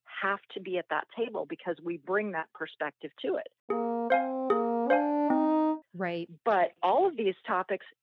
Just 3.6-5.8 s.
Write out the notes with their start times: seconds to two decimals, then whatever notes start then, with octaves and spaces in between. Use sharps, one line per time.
3.70 A#3 G#4
4.10 C4 C5 F5 G#5
4.50 A#3 G#4
4.90 D4 C5 F5 G#5
5.29 C4 D#4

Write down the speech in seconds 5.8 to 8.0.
Right. But all of these topics,